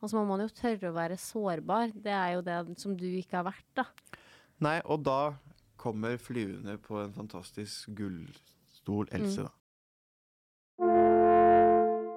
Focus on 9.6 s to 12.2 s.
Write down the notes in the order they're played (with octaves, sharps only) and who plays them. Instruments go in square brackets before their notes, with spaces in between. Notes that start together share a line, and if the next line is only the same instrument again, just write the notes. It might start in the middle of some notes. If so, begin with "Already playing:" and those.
[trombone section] A3 F4